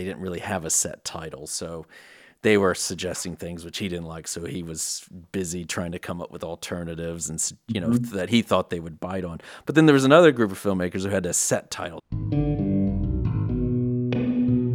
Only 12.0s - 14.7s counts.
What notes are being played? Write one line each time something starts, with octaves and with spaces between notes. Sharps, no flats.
G#1
D3
G2
F1
B1
G#1
B2
B3
B2